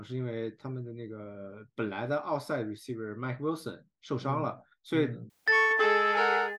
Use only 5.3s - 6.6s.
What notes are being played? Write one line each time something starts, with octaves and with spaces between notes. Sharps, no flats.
A4 C#6 A6
G#3 G#4 A4
A4 A#4 F#5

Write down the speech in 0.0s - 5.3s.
是因为他们的那个本来的 outside receiver Mike Wilson 受伤了，所以